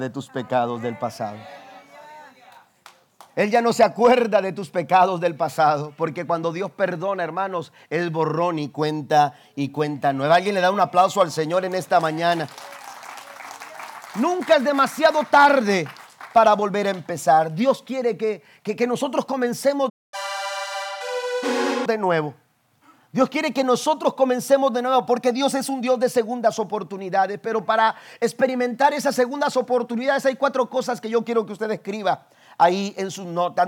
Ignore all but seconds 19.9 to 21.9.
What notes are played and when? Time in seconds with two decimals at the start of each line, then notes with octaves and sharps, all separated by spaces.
20.13 D5 G5 B5 F6
21.01 B4
21.42 B3 C#4 F#4 A#4 C5 G#5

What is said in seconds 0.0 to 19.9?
de tus pecados del pasado. Él ya no se acuerda de tus pecados del pasado, porque cuando Dios perdona, hermanos, Él borrón y cuenta y cuenta nueva. Alguien le da un aplauso al Señor en esta mañana. Nunca es demasiado tarde para volver a empezar. Dios quiere que, que nosotros comencemos